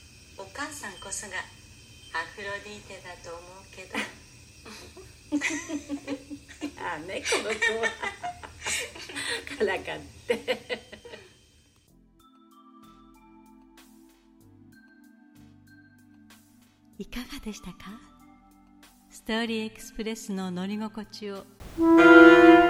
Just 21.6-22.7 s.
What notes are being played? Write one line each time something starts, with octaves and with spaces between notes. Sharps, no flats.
E4
E3 F4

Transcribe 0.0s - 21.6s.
お母さんこそがアフロディーテだと思うけど。ああねこの子。はからかっていかがでしたか？ストーリーエクスプレスの乗り心地を